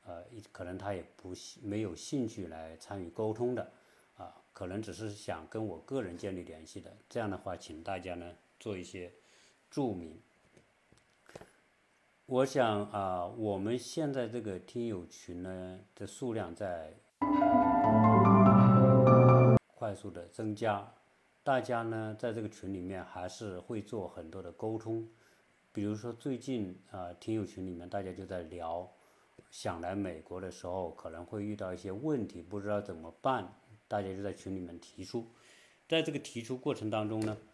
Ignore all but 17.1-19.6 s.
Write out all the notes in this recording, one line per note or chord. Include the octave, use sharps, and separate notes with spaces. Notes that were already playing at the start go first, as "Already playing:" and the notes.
D4 B5
F5
B3
A5
A2 B5
C6
G3
D6
B2 E6
C4
B2 D6
D6
A3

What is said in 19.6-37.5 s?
快速的增加，大家呢在这个群里面还是会做很多的沟通，比如说最近啊，听友群里面大家就在聊。想来美国的时候可能会遇到一些问题，不知道怎么办，大家就在群里面提出。在这个提出过程当中呢，